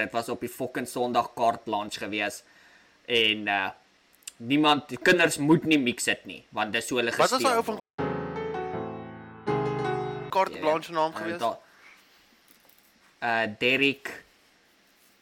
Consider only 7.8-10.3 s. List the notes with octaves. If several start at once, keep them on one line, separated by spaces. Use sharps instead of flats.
E2 C#3 F#3 A3 C4 G#4
A4
F#4
A2 E3 A3 C4
C2 C3 D#3 G#3 G#4
G#4
G#4
F#4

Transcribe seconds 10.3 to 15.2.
Carte jy Blanche naam Uh, gewees? da- Uh Derek